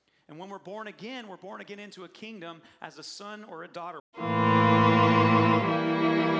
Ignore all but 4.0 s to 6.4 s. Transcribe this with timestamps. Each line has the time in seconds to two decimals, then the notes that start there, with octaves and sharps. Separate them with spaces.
4.20 A2 E3 A#3 F4
5.67 E3 G3 A#3 E4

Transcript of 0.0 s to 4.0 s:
And when we're born again, we're born again into a kingdom as a son or a daughter.